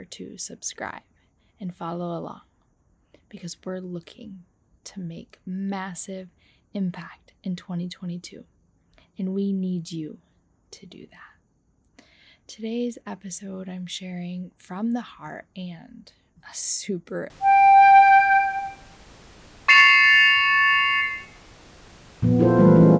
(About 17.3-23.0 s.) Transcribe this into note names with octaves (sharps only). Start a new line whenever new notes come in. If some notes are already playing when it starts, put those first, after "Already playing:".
G5
C#6 A6 C7 C#7 E7 F7
A#2 F3 B3
E4 F4 A4 C5
E3 G3 A3 A#3 A4 B4
E3 G#3 A#3 C#4 F4